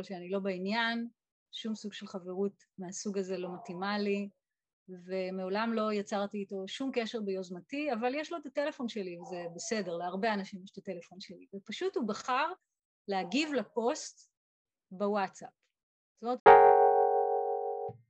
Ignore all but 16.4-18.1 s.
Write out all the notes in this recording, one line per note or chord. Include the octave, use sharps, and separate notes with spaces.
G#4 A#4 C#5 F#5 G5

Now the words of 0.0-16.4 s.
שאני לא בעניין, שום סוג של חברות מהסוג הזה לא מתאימה לי, ומעולם לא יצרתי איתו שום קשר ביוזמתי, אבל יש לו את הטלפון שלי, וזה בסדר, להרבה אנשים יש את הטלפון שלי, ופשוט הוא בחר להגיב לפוסט בוואטסאפ. זאת אומרת,